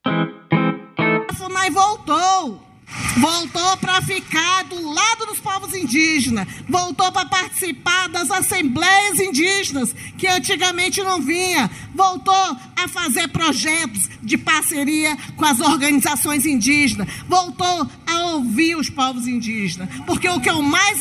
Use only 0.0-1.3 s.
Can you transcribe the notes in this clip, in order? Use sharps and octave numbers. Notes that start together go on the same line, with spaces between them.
E3 G#3 C4
E3 G#3 C4
E3 A3 D#4 A4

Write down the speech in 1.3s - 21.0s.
a FUNAI voltou voltou para ficar do lado dos povos indígenas, voltou para participar das assembleias indígenas, que antigamente não vinha, voltou a fazer projetos de parceria com as organizações indígenas, voltou a ouvir os povos indígenas, porque o que eu mais